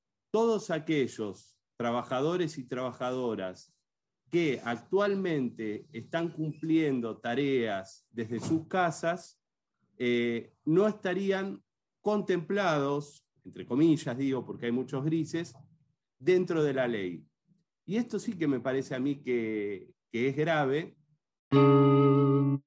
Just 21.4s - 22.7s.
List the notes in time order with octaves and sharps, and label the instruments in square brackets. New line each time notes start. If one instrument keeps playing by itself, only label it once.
[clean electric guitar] C#3 D4 [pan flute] G#4